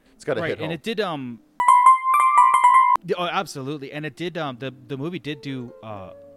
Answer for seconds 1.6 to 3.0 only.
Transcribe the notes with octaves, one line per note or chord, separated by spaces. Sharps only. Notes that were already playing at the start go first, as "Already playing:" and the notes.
Already playing: B5
C6
C6
D6
C6
B5
C6
B5
C6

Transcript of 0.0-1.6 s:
It's got to right. hit and it did um